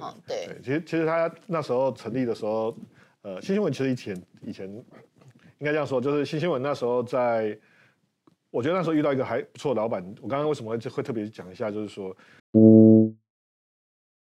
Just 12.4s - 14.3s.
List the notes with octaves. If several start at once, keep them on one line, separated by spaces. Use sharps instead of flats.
A2